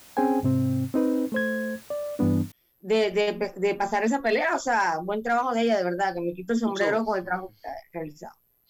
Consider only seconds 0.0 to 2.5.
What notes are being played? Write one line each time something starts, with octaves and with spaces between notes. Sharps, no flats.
C4 C#4 G#4 C5 G5 G#5
G#2 C3 C4
C4 D#4 B4
A3 C5 G#6
D5
G2 E3 G3 B3 D4